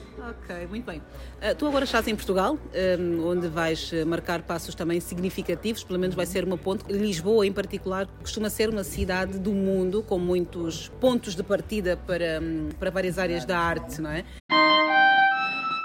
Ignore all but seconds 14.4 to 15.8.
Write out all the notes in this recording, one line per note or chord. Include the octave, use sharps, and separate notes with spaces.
D#4 C6
G5
E6